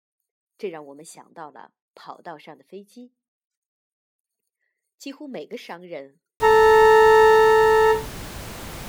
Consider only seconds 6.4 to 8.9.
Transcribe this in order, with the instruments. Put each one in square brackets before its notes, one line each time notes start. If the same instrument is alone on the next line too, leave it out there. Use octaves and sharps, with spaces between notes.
[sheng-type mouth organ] A4 A#5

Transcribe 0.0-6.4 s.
这让我们想到了跑道上的飞机。几乎每个商人